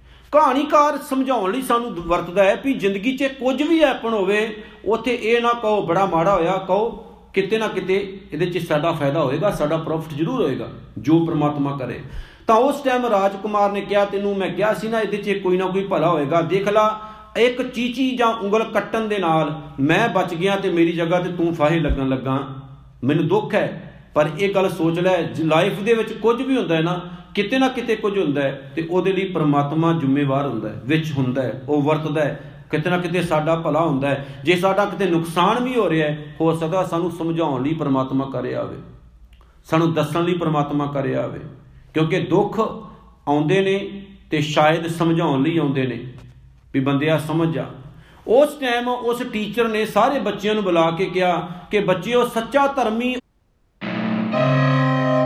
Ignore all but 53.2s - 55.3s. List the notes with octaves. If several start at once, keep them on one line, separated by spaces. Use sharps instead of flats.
B1 A2
C#3 C4 D#5 E5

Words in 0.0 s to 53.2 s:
ਕਹਾਣੀਕਾਰ ਸਮਝਾਉਣ ਲਈ ਸਾਨੂੰ ਵਰਤਦਾ ਹੈ ਵੀ ਜ਼ਿੰਦਗੀ 'ਚ ਕੁਝ ਵੀ ਐਪਨ ਹੋਵੇ, ਉੱਥੇ ਇਹ ਨਾ ਕਹੋ ਬੜਾ ਮਾੜਾ ਹੋਇਆ, ਕਹੋ ਕਿਤੇ ਨਾ ਕਿਤੇ ਇਹਦੇ 'ਚ ਸਾਡਾ ਫਾਇਦਾ ਹੋਏਗਾ, ਸਾਡਾ ਪ੍ਰੋਫਿਟ ਜ਼ਰੂਰ ਹੋਏਗਾ, ਜੋ ਪ੍ਰਮਾਤਮਾ ਕਰੇ। ਤਾਂ ਉਸ ਟਾਈਮ ਰਾਜਕੁਮਾਰ ਨੇ ਕਿਹਾ, ਤੈਨੂੰ ਮੈਂ ਕਿਹਾ ਸੀ ਨਾ, ਇਹਦੇ 'ਚ ਕੋਈ ਨਾ ਕੋਈ ਭਲਾ ਹੋਏਗਾ। ਦੇਖ ਲਾ, ਇੱਕ ਚੀਚੀ ਜਾਂ ਉਂਗਲ ਕੱਟਣ ਦੇ ਨਾਲ ਮੈਂ ਬਚ ਗਿਆ ਤੇ ਮੇਰੀ ਜਗ੍ਹਾ ਤੇ ਤੂੰ ਫਾਹੇ ਲੱਗਣ ਲੱਗਾ। ਮੈਨੂੰ ਦੁੱਖ ਹੈ, ਪਰ ਇਹ ਗੱਲ ਸੋਚ ਲੈ ਲਾਈਫ ਦੇ ਵਿੱਚ ਕੁਝ ਵੀ ਹੁੰਦਾ ਹੈ ਨਾ ਕਿਤੇ ਨਾ ਕਿਤੇ ਕੁਝ ਹੁੰਦਾ ਹੈ ਤੇ ਉਹਦੇ ਲਈ ਪ੍ਰਮਾਤਮਾ ਜ਼ਿੰਮੇਵਾਰ ਹੁੰਦਾ ਹੈ, ਵਿੱਚ ਹੁੰਦਾ ਹੈ, ਉਹ ਵਰਤਦਾ ਹੈ। ਕਿਤੇ ਨਾ ਕਿਤੇ ਸਾਡਾ ਭਲਾ ਹੁੰਦਾ ਹੈ। ਜੇ ਸਾਡਾ ਕਿਤੇ ਨੁਕਸਾਨ ਵੀ ਹੋ ਰਿਹਾ ਹੈ, ਹੋ ਸਕਦਾ ਸਾਨੂੰ ਸਮਝਾਉਣ ਲਈ ਪ੍ਰਮਾਤਮਾ ਕਰੇ ਆਵੇ। ਸਾਨੂੰ ਦੱਸਣ ਲਈ ਪ੍ਰਮਾਤਮਾ ਕਰੇ ਆਵੇ। ਕਿਉਂਕਿ ਦੁੱਖ ਆਉਂਦੇ ਨੇ ਤੇ ਸ਼ਾਇਦ ਸਮਝਾਉਣ ਲਈ ਆਉਂਦੇ ਨੇ। ਵੀ ਬੰਦਿਆ ਸਮਝ ਜਾ ਉਸ ਟਾਈਮ ਉਸ ਟੀਚਰ ਨੇ ਸਾਰੇ ਬੱਚਿਆਂ ਨੂੰ ਬੁਲਾ ਕੇ ਕਿਹਾ ਕਿ ਬੱਚਿਓ, ਸੱਚਾ ਧਰਮੀ